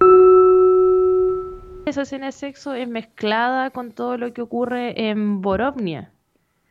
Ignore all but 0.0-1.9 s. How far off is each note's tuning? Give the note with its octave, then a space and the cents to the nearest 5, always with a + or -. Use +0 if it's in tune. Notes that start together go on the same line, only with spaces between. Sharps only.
F#4 +0 E6 +0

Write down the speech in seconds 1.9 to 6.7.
esa escena de sexo es mezclada con todo lo que ocurre en Borovnia.